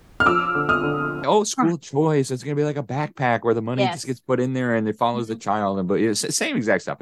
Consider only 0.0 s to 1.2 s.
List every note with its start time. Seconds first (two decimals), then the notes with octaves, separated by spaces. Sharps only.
0.20 F6
0.26 F3 D6 E6
0.55 D3
0.69 D#6 F6
0.83 D3